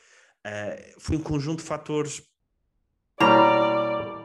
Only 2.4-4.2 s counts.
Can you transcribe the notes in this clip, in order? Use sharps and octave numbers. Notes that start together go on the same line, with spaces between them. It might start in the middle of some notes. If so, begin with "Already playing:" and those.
B2 G3 A#3 E4 C#5 D5 A#5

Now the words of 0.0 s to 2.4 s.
Uh, foi um conjunto de fatores